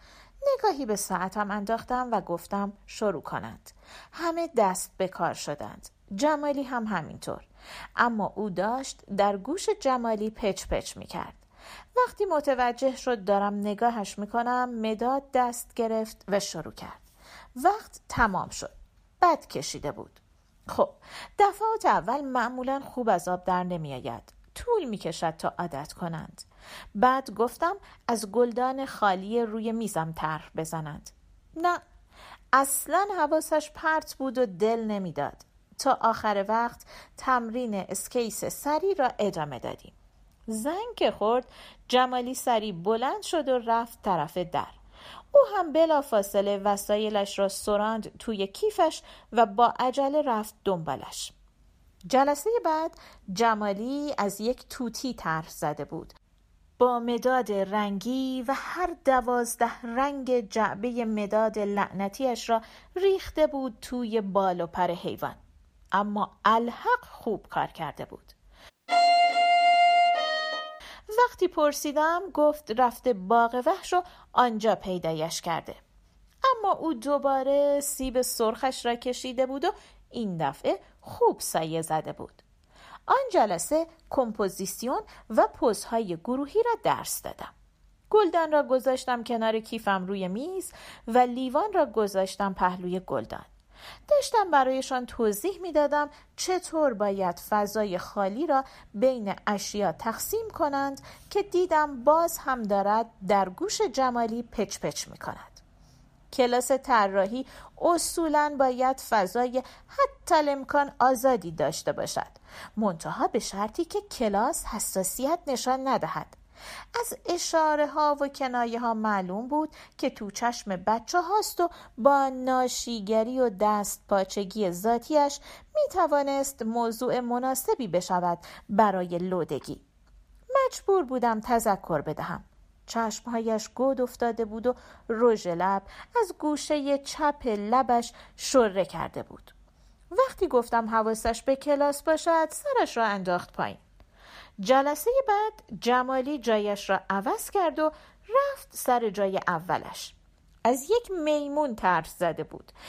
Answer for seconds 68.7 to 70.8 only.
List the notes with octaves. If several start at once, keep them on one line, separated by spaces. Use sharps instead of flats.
F5
F5
D#5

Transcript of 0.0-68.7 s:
نگاهی به ساعتم انداختم و گفتم شروع کنند. همه دست به کار شدند. جمالی هم همینطور. اما او داشت در گوش جمالی پچ پچ می کرد وقتی متوجه شد دارم نگاهش می‌کنم مداد دست گرفت و شروع کرد. وقت تمام شد. بد کشیده بود. خب دفعات اول معمولا خوب از آب در نمیآید. طول می کشد تا عادت کنند. بعد گفتم از گلدان خالی روی میزم طرح بزنند نه اصلا حواسش پرت بود و دل نمی‌داد. تا آخر وقت تمرین اسکیس سری را ادامه دادیم. زنگ که خورد جمالی سری بلند شد و رفت طرف در. او هم بلا فاصله وسایلش را سراند توی کیفش و با عجله رفت دنبالش. جلسه بعد جمالی از یک توتی طرح زده بود. با مداد رنگی و هر دوازده رنگ جعبه مداد لعنتیش را ریخته بود توی بال و پر حیوان. اما الحق خوب کار کرده بود.